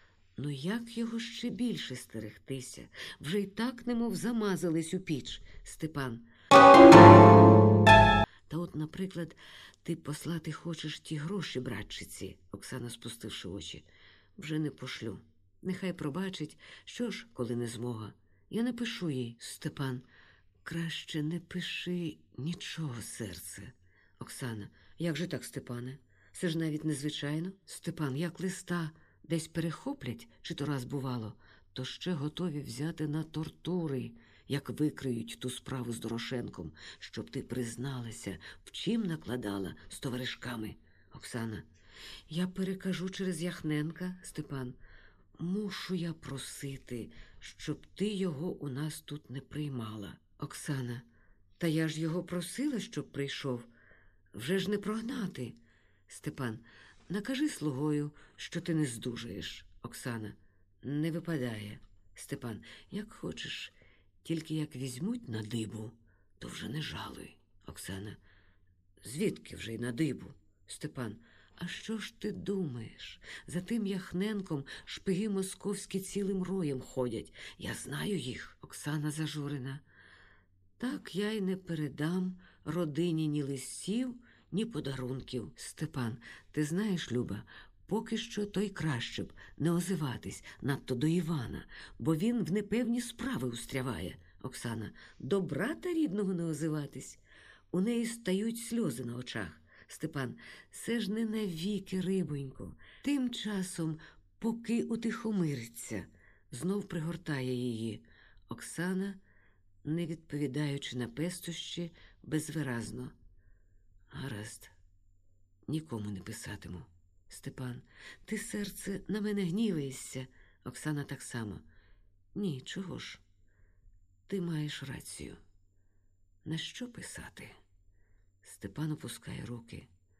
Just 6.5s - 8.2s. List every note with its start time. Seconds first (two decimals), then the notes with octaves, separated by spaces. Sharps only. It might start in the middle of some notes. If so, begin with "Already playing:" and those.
6.51 C#4 G4 B4 C#5 D#6
6.74 C#4 E4 F4 C6
6.92 G#2 F3 A3
7.87 G1 E5 G#5 A5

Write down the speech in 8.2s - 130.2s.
Та от, наприклад, ти послати хочеш ті гроші, братчиці, Оксана, спустивши очі, вже не пошлю. Нехай пробачить, що ж, коли не змога. Я не пишу їй, Степан. Краще не пиши нічого, серце. Оксана, як же так, Степане? Це ж навіть незвичайно. Степан, як листа десь перехоплять, чи то раз бувало, то ще готові взяти на тортури, як викриють ту справу з Дорошенком, щоб ти призналася, в чим накладала з товаришками. Оксана, я перекажу через Яхненка, Степан. Мушу я просити, щоб ти його у нас тут не приймала. Оксана, та я ж його просила, щоб прийшов. Вже ж не прогнати. Степан, накажи слугою, що ти не здужаєш. Оксана, не випадає. Степан, як хочеш, тільки як візьмуть на дибу, то вже не жалуй. Оксана, звідки вже й на дибу? Степан, а що ж ти думаєш? За тим Яхненком шпиги московські цілим роєм ходять. Я знаю їх, Оксана зажурена. Так я й не передам родині ні листів, ні подарунків. Степан, ти знаєш, Люба, поки що то й краще б не озиватись надто до Івана, бо він в непевні справи устряває. Оксана, до брата рідного не озиватись. У неї стають сльози на очах. Степан, це ж не навіки, рибонько. Тим часом, поки утихомириться, знов пригортає її. Оксана, не відповідаючи на пестощі, безвиразно. Гаразд, нікому не писатиму. Степан, ти, серце, на мене гніваєшся. Оксана так само. Ні, чого ж? Ти маєш рацію. На що писати? Степан опускає руки.